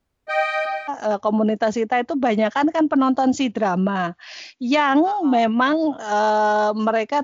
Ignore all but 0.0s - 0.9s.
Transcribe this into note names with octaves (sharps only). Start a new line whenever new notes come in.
D#5 G5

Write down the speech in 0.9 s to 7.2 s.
uh, komunitas kita itu banyak kan kan penonton si drama. Yang memang uh, mereka